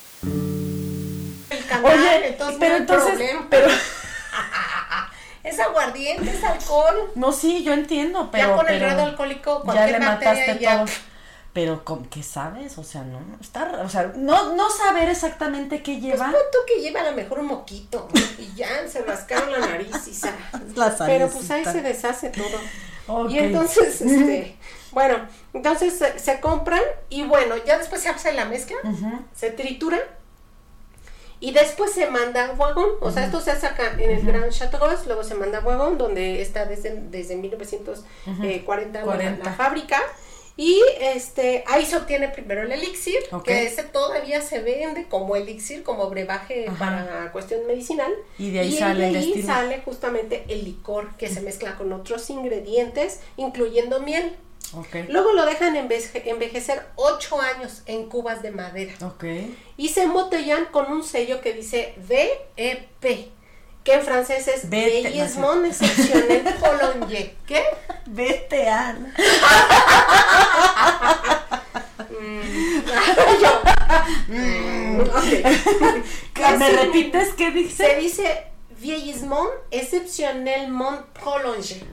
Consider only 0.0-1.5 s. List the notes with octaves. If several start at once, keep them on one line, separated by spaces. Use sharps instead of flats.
F#2 D3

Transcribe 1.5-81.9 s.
el canal, Oye, entonces pero no hay entonces, problema. pero, Es aguardiente, es alcohol. no, sí, yo entiendo, pero, ya con el grado alcohólico, ya cualquier le bacteria mataste ya... todo. Pero, ¿con ¿qué sabes? O sea, no, está, o sea, no, no saber exactamente qué Pues lleva. pon tú que lleva a lo mejor un moquito y ya se rascaron la nariz y sa- La Pero pues ahí se deshace todo. Y entonces, este, bueno, entonces se, se compran y bueno, ya después se hace la mezcla, se tritura y después se manda a Wagón. O sea, esto se saca en el Gran Chateauroux, luego se manda a Wagón, donde está desde, desde 1940 la- 40. la fábrica. Y este ahí se obtiene primero el elixir, que ese todavía se vende como elixir, como brebaje Ajá. para cuestión medicinal. Y de ahí sale el ahí sale justamente el licor que se mezcla con otros ingredientes, incluyendo miel. Luego lo dejan enveje- envejecer 8 años en cubas de madera y se embotellan con un sello que dice VEP, que en francés es Vete, Vieillissement Exceptionnel Prolongé. ¿Qué? Vete, Ana. Mm. ¿Qué ¿Me repites qué Se dice? dice Vieillissement Exceptionnellement Prolongé.